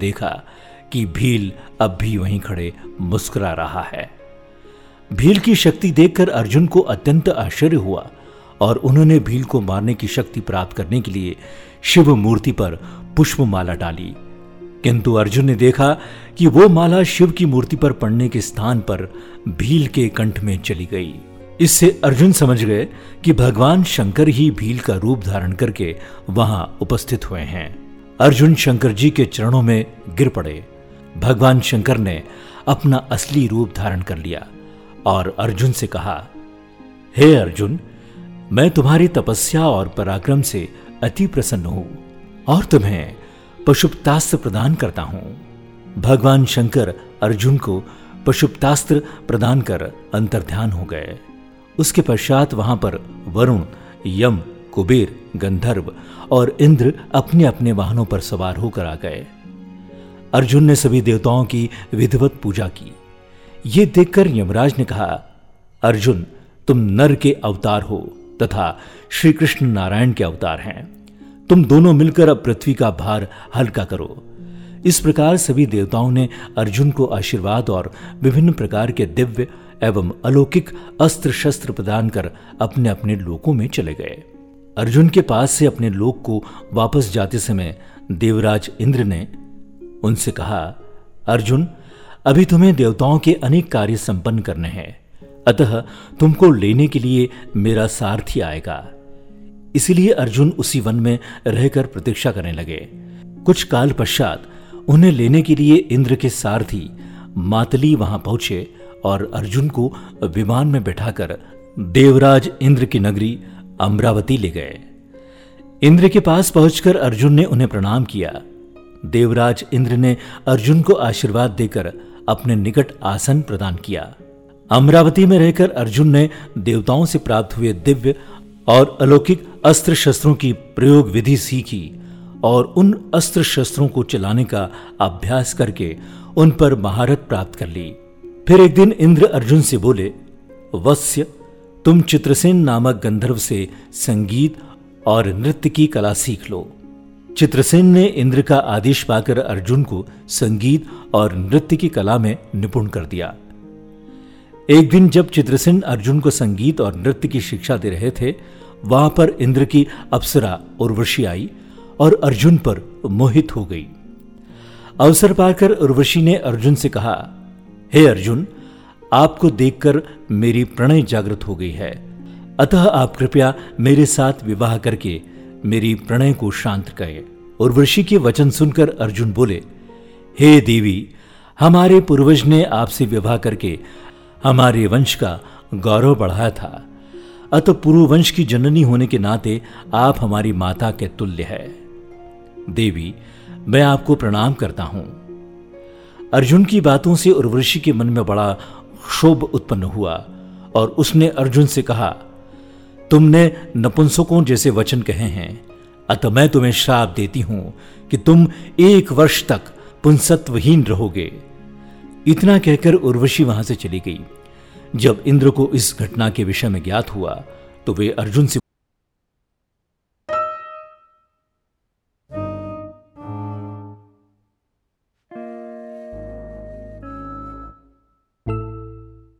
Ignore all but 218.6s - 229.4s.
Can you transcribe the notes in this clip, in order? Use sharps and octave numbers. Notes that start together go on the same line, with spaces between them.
D#5 E6
G1 D#4
G#2 D4
A#3 F4 D#5
G#1
C#4 E6
A1 A2 E4 A4 E6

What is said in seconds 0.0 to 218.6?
देखा कि भील अब भी वहीं खड़े मुस्कुरा रहा है। भील की शक्ति देखकर अर्जुन को अत्यंत आश्चर्य हुआ और उन्होंने भील को मारने की शक्ति प्राप्त करने के लिए शिव मूर्ति पर पुष्पमाला डाली। किंतु अर्जुन ने देखा कि वो माला शिव की मूर्ति पर पड़ने के स्थान पर भील के कंठ में चली गई। इससे अर्जुन समझ गए कि भगवान शंकर ही भील का रूप धारण करके वहाँ उपस्थित हुए हैं। अर्जुन शंकर जी के चरणों में गिर पड़े। भगवान शंकर ने अपना असली रूप धारण कर लिया और अर्जुन से कहा, हे hey अर्जुन, मैं तुम्हारी तपस्या और पराक्रम से अति प्रसन्न हूँ और तुम्हें पशुपतास्त्र प्रदान करता हूँ। भगवान शंकर अर्जुन को पशुपतास्त्र प्रदान कर अंतर्ध्यान हो गए। उसके पश्चात वहाँ पर वरुण, यम, कुबेर, गंधर्व और इंद्र अपने अपने वाहनों पर सवार होकर आ गए। अर्जुन ने सभी देवताओं की विधिवत पूजा की। ये देखकर यमराज ने कहा, अर्जुन, तुम नर के अवतार हो तथा श्री कृष्ण नारायण के अवतार हैं। तुम दोनों मिलकर अब पृथ्वी का भार हल्का करो। इस प्रकार सभी देवताओं ने अर्जुन को आशीर्वाद और विभिन्न प्रकार के दिव्य एवं अलौकिक अस्त्र शस्त्र प्रदान कर अपने अपने लोकों में चले गए। अर्जुन के पास से अपने लोक को वापस जाते समय देवराज इंद्र ने उनसे कहा, अर्जुन, अभी तुम्हें देवताओं के अनेक कार्य संपन्न करने हैं। अतः तुमको लेने के लिए मेरा सारथी आएगा। इसीलिए अर्जुन उसी वन में रहकर प्रतीक्षा करने लगे। कुछ काल पश्चात उन्हें लेने के लिए इंद्र के सारथी मातली वहाँ पहुँचे और अर्जुन को विमान में बैठाकर देवराज इंद्र की नगरी अमरावती ले गए। इंद्र के पास पहुंचकर अर्जुन ने उन्हें प्रणाम किया। देवराज इंद्र ने अर्जुन को आशीर्वाद देकर अपने निकट आसन प्रदान किया। अमरावती में रहकर अर्जुन ने देवताओं से प्राप्त हुए दिव्य और अलौकिक अस्त्र शस्त्रों की प्रयोग विधि सीखी। और उन अस्त्र शस्त्रों को चलाने का अभ्यास करके उन पर महारत प्राप्त कर ली। फिर एक दिन इंद्र अर्जुन से बोले, वत्स्य, तुम चित्रसेन नामक गंधर्व से संगीत और नृत्य की कला सीख लो। चित्रसेन ने इंद्र का आदेश पाकर अर्जुन को संगीत और नृत्य की कला में निपुण कर दिया। एक दिन जब चित्रसेन अर्जुन को संगीत और नृत्य की शिक्षा दे रहे थे, वहाँ पर इंद्र की अप्सरा उर्वशी आई और अर्जुन पर मोहित हो गई। अवसर पाकर उर्वशी ने अर्जुन से कहा, हे hey अर्जुन, आपको देखकर मेरी प्रणय जागृत हो गई है। अतः आप कृपया मेरे साथ विवाह करके मेरी प्रणय को शांत करें। उर्वशी के वचन सुनकर अर्जुन बोले, हे hey देवी, हमारे पूर्वज ने आपसे विवाह करके हमारे वंश का गौरव बढ़ाया था। अतः पूर्व वंश की जननी होने के नाते आप हमारी माता के तुल्य है। देवी, मैं आपको प्रणाम करता हूँ। अर्जुन की बातों से उर्वशी के मन में बड़ा क्षोभ उत्पन्न हुआ और उसने अर्जुन से कहा, तुमने नपुंसकों जैसे वचन कहे हैं। अतः मैं तुम्हें श्राप देती हूँ कि तुम एक वर्ष तक पुंसत्वहीन रहोगे। इतना कहकर उर्वशी वहाँ से चली गई। जब इंद्र को इस घटना के विषय में ज्ञात हुआ तो वे अर्जुन से